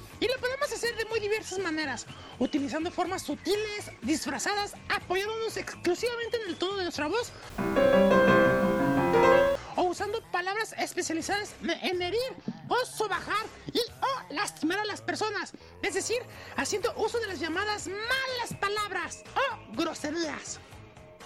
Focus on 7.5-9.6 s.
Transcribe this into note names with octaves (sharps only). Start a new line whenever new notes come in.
C2
C4 C#5
G3 C#5
C2 C5
C2 C5
C2
C2
C#3
F2
F2 A#4
C5
C#5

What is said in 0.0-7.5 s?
Y lo podemos hacer de muy diversas maneras, utilizando formas sutiles, disfrazadas, apoyándonos exclusivamente en el tono de nuestra voz